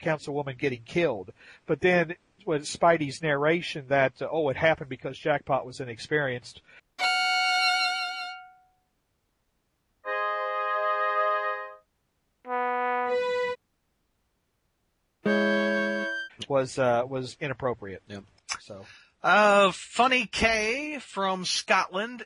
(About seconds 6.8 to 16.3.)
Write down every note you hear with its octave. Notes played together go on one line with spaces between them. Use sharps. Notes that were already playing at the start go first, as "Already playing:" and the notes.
F#5 F6
G#4 C5 D#5
B3
B4
G#3 E4 C#5 G6